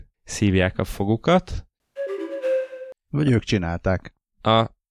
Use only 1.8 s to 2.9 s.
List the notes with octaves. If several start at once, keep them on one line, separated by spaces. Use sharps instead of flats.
C#5
G4
E4
C#5
C5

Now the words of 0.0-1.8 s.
szívják a fogukat.